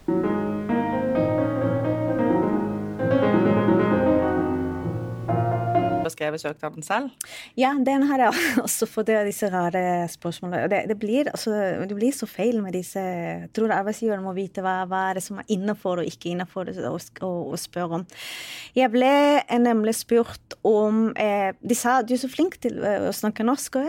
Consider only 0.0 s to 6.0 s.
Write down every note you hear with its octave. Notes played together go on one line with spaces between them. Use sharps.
F#3
G#2 D#3 G#3
G#2 D#3 A#3
C4
A#2 F3 D#4
C#4
C4
A#2 F3 C#4
D#4
G#2 D#3 C4
A#3
F#3
G#3
G#2 D#3
A#2 F3 C4
C#4
G#3
F#3
A#2 F3 G#3
G#3
F#3
G#3
F2 D#3 C4
D#4
F#4
F2 D#3
A#2 F3
A#2 F3 F4
F4
F#2 D#3 F4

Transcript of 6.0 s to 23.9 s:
har skrevet søknaden selv? Ja, den har jeg også fått, disse rare spørsmålene. Det, det, blir, altså, det blir så feil med disse Jeg tror arbeidsgiveren må vite hva, hva er det som er innafor og ikke innafor å spørre om. Jeg ble nemlig spurt om eh, De sa du er så flink til å snakke norsk. Og